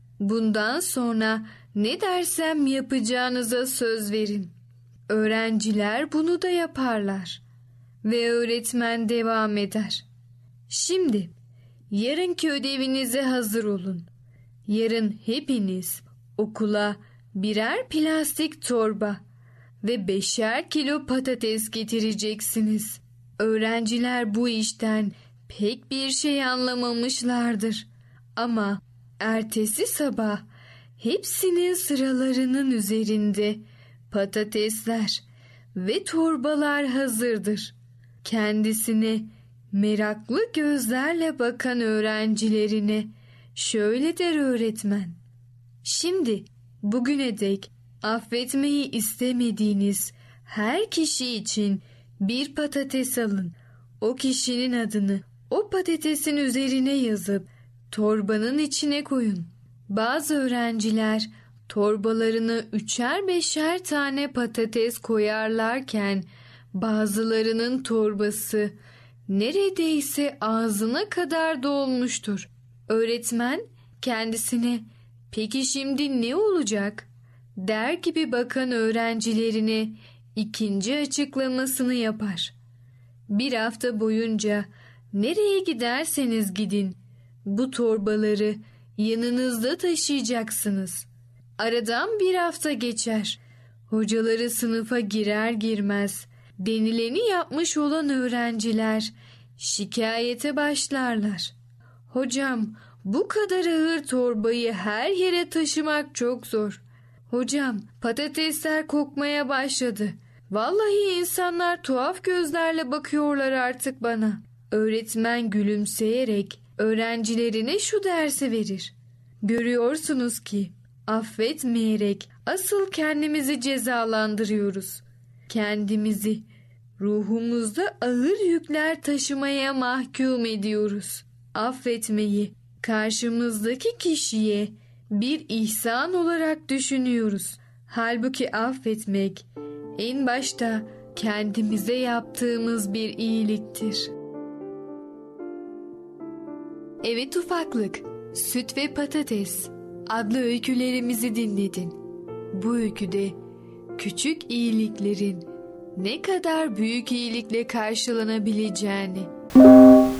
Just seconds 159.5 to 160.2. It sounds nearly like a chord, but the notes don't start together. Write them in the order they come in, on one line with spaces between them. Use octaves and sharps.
C4 D#5 G4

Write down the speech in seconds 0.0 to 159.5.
bundan sonra ne dersem yapacağınıza söz verin. Öğrenciler bunu da yaparlar ve öğretmen devam eder. Şimdi yarınki ödevinize hazır olun. Yarın hepiniz okula birer plastik torba ve beşer kilo patates getireceksiniz. Öğrenciler bu işten pek bir şey anlamamışlardır. Ama ertesi sabah hepsinin sıralarının üzerinde patatesler ve torbalar hazırdır. Kendisine meraklı gözlerle bakan öğrencilerine şöyle der öğretmen. Şimdi bugüne dek affetmeyi istemediğiniz her kişi için bir patates alın. O kişinin adını o patatesin üzerine yazıp torbanın içine koyun. Bazı öğrenciler torbalarını üçer beşer tane patates koyarlarken bazılarının torbası neredeyse ağzına kadar dolmuştur. Öğretmen kendisine peki şimdi ne olacak der gibi bakan öğrencilerine ikinci açıklamasını yapar. Bir hafta boyunca nereye giderseniz gidin bu torbaları yanınızda taşıyacaksınız. Aradan bir hafta geçer. Hocaları sınıfa girer girmez denileni yapmış olan öğrenciler şikayete başlarlar. Hocam bu kadar ağır torbayı her yere taşımak çok zor. Hocam patatesler kokmaya başladı. Vallahi insanlar tuhaf gözlerle bakıyorlar artık bana. Öğretmen gülümseyerek öğrencilerine şu dersi verir. Görüyorsunuz ki affetmeyerek asıl kendimizi cezalandırıyoruz. Kendimizi ruhumuzda ağır yükler taşımaya mahkum ediyoruz. Affetmeyi karşımızdaki kişiye bir ihsan olarak düşünüyoruz. Halbuki affetmek en başta kendimize yaptığımız bir iyiliktir. Evet ufaklık, süt ve patates adlı öykülerimizi dinledin. Bu öyküde küçük iyiliklerin ne kadar büyük iyilikle karşılanabileceğini